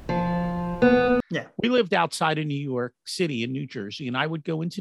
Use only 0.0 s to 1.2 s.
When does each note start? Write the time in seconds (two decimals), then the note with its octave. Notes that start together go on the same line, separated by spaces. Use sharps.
0.09 F3
0.82 B3